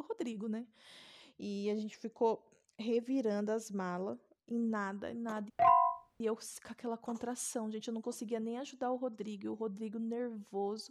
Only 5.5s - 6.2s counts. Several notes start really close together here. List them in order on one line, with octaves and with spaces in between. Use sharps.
F5 F#5 C6 B5